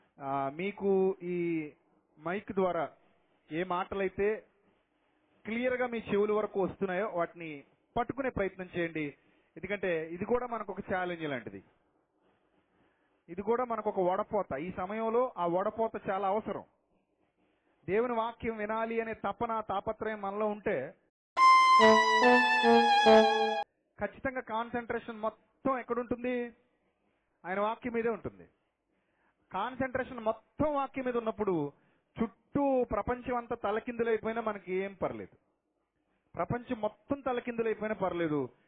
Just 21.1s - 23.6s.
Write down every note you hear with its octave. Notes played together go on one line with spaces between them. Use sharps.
C6
A3 B5
B3 A5
A#3 G#5
A3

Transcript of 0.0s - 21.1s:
మీకు ఈ మైక్ ద్వారా ఏ మాటలైతే క్లియర్గా మీ చెవుల వరకు వస్తున్నాయో వాటిని పట్టుకునే ప్రయత్నం చేయండి. ఎందుకంటే ఇది కూడా మనకు ఒక ఛాలెంజ్ లాంటిది. ఇది కూడా మనకు ఒక వడపోత. ఈ సమయంలో ఆ వడపోత చాలా అవసరం. దేవుని వాక్యం వినాలి అనే తపన తాపత్రయం మనలో ఉంటే